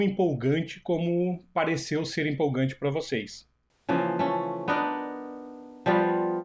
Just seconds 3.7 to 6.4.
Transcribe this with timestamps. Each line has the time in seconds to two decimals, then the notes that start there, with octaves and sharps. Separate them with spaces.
3.89 C#3 E3 F3 A#3
4.19 A3 C#4
4.68 B3 D4 D#4 A#4
5.86 F3 G3 B3 F4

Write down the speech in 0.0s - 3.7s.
empolgante como pareceu ser empolgante para vocês.